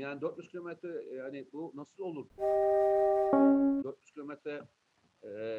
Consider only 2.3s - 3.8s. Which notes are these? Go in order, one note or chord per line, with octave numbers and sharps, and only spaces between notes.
G4 D#5
C#4